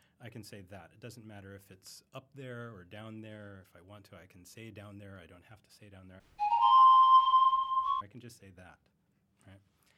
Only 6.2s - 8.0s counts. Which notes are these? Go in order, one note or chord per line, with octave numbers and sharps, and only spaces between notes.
G#5
A#5
C6
C#6